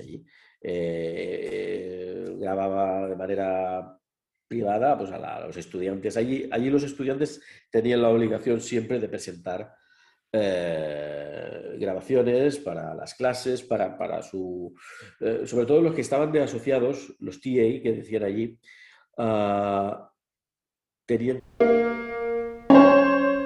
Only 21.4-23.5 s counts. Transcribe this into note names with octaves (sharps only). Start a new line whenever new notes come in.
A#3
C#4 C5 C#5